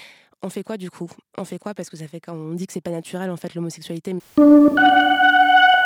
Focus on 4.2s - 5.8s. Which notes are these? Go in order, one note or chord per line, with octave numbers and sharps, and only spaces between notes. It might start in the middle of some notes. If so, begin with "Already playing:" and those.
D4
F#5